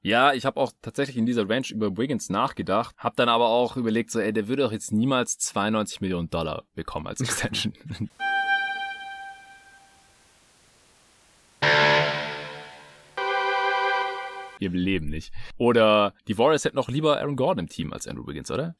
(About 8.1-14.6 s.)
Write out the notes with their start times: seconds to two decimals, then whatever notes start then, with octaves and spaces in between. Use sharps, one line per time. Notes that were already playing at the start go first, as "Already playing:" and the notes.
8.20 G5
11.63 D2
13.18 G4 B4 C5 G5